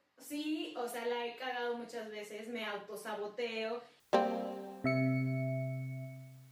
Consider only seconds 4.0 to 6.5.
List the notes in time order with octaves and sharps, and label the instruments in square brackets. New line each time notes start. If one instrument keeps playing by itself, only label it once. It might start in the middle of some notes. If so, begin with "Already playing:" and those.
[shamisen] G3 A#3 C4
[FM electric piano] C3 E5 C#7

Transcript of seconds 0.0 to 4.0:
sí, o sea, la he cagado muchas veces, me autosaboteo